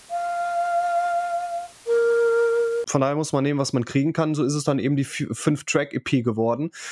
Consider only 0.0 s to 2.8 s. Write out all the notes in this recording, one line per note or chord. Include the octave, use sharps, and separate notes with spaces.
F5
A#4